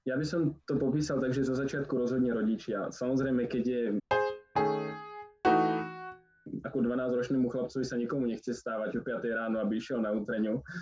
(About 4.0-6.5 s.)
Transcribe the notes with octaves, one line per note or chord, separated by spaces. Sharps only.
G#4 C5
D#3 A3 C#4 G#4
E3 A3 D#4 F#4